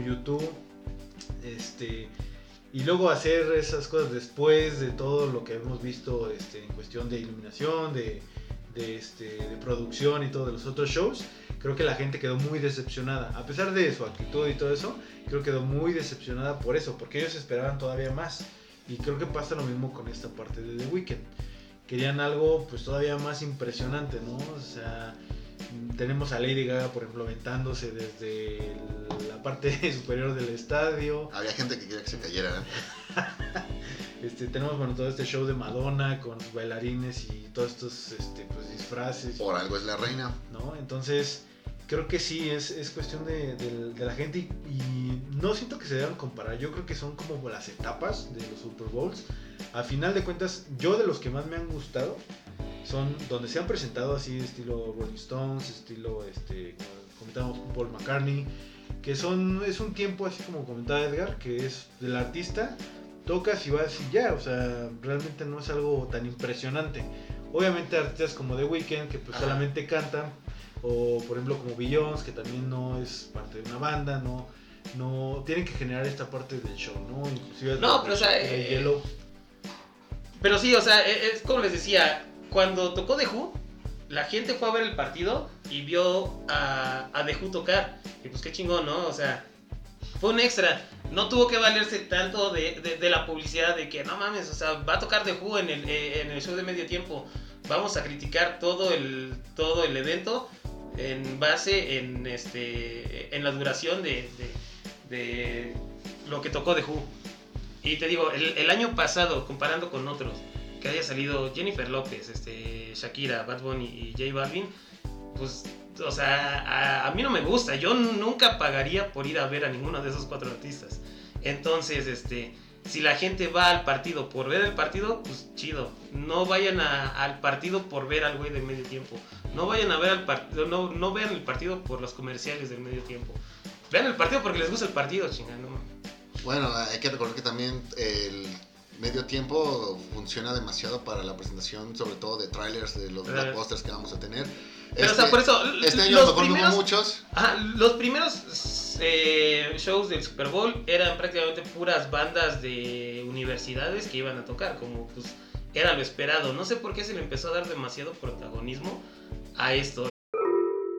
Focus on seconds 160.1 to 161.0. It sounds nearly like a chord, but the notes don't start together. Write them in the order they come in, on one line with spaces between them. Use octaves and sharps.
A4 A#4 G4 F4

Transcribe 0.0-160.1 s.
YouTube este y luego hacer esas cosas después de todo lo que hemos visto este, en cuestión de iluminación de, de, este, de producción y todo de los otros shows creo que la gente quedó muy decepcionada. A pesar de su actitud y todo eso creo que quedó muy decepcionada por eso porque ellos esperaban todavía más. Y creo que pasa lo mismo con esta parte de The Weeknd. Querían algo pues todavía más impresionante, ¿no? O sea, tenemos a Lady Gaga, por ejemplo, aventándose desde la parte superior del estadio. Había gente que quería que se cayera. ¿eh? Este, tenemos bueno, todo este show de Madonna con sus bailarines y todos estos este, pues, disfraces, Por algo es la reina. ¿no? Entonces, creo que sí, es, es cuestión de, de- de la gente y, y no siento que se deban comparar. Yo creo que son como las etapas de los Super Bowls. A final de cuentas, yo de los que más me han gustado son donde se han presentado así estilo Rolling Stones, estilo este comentábamos Paul McCartney, que son es un tiempo así como comentaba Edgar, que es del artista tocas y vas y ya, o sea, realmente no es algo tan impresionante. Obviamente artistas como The Weeknd que pues Ajá. solamente cantan o por ejemplo como Beyoncé que también no es parte de una banda, no no tienen que generar esta parte del show, ¿no? Inclusive No, pero, o sea, el eh, Yellow Pero sí, o sea, e- es como les decía, cuando tocó The Who, la gente fue a ver el partido y vio a, a The Who tocar. Y pues qué chingón, ¿no? O sea, fue un extra. No tuvo que valerse tanto de, la publicidad de que no mames, o sea, va a tocar The Who en el, eh, en show de medio tiempo. Vamos a criticar todo el, todo el evento en base en, este, en la duración de, de- lo que tocó The Who. Y te digo, el año pasado, comparando con otros, que haya salido Jennifer López, este, Shakira, Bad Bunny y J Balvin, pues, o sea, a, mí no me gusta. Yo nunca pagaría por ir a ver a ninguno de esos cuatro artistas. Entonces, este, si la gente va al partido por ver el partido, pues chido. No vayan a- al partido por ver al güey del medio tiempo. No vayan a ver al partido, no, no vean el partido por los comerciales del medio tiempo. Vean el partido porque les gusta el partido, chingando. Bueno, hay que recordar que también el medio tiempo funciona demasiado para la presentación, sobre todo de trailers de los Eh. blockbusters que vamos a tener. Pero, o sea, por eso, este año los primeros- muchos. Ajá, los primeros eh, shows del Super Bowl eran prácticamente puras bandas de universidades que iban a tocar, como pues era lo esperado. No sé por qué se le empezó a dar demasiado protagonismo a esto.